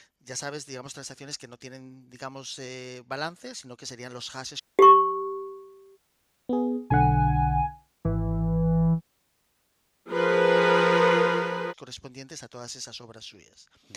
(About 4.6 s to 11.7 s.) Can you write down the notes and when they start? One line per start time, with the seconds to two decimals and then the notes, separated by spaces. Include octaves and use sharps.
4.79 G4 C#6
6.49 B3 G#4
6.90 B1 D3 F#5 G#5
8.05 G#1 E3
10.10 F3 G#4 A#4 B4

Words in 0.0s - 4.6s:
ya sabes, digamos, transacciones que no tienen, digamos, eh, balance, sino que serían los hashes